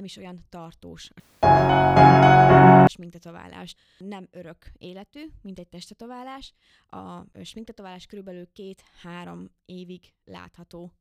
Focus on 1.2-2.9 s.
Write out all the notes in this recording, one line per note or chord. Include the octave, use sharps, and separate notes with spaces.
F#1 F#2 C#3 F#3 G#5
F#5
F#1 F#2 C#3 F#3 G#5
F#5
F#1 F#2 C#3 F#3 F#4